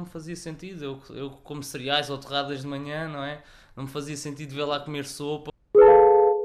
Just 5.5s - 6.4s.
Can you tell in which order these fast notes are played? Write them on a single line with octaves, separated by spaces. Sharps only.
G#4 B4 A5 A4 F5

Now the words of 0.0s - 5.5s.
me fazia sentido, eu, eu como cereais ou torradas de manhã, não é? Não me fazia sentido vê-la comer sopa